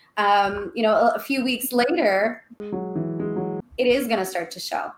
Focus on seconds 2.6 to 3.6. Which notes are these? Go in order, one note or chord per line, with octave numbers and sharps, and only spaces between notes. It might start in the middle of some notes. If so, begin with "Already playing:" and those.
Already playing: G#3
F#3
E3
G#3
F#3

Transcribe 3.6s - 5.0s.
it is going to start to show.